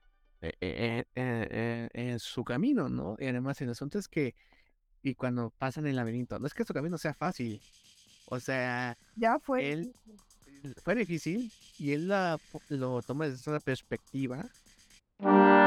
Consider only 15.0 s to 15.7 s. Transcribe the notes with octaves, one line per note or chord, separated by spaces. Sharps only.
G3 A#3 D4 G4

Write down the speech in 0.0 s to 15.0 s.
eh, eh, eh, en su camino, ¿no? Y además el asunto es que y cuando pasan el laberinto, no es que su camino sea fácil, o sea, Ya fue. Él- fue difícil y él la- lo toma desde otra perspectiva